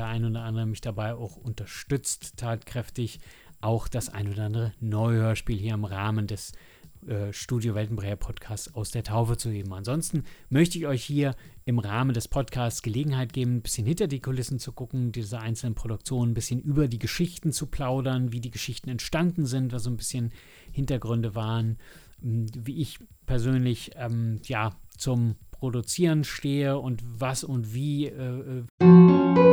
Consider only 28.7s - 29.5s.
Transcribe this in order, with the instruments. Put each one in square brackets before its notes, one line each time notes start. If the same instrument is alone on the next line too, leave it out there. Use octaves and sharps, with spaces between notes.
[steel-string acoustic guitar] F3 [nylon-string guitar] F#4
[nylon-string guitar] C#4
B4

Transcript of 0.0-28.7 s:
der ein oder andere mich dabei auch unterstützt, tatkräftig, auch das ein oder andere neue Hörspiel hier im Rahmen des äh, Studio Weltenbrecher Podcast aus der Taufe zu heben. Ansonsten möchte ich euch hier im Rahmen des Podcasts Gelegenheit geben, ein bisschen hinter die Kulissen zu gucken, diese einzelnen Produktionen, ein bisschen über die Geschichten zu plaudern, wie die Geschichten entstanden sind, was so ein bisschen Hintergründe waren, hm, wie ich persönlich ähm, ja zum Produzieren stehe und was und wie äh, äh,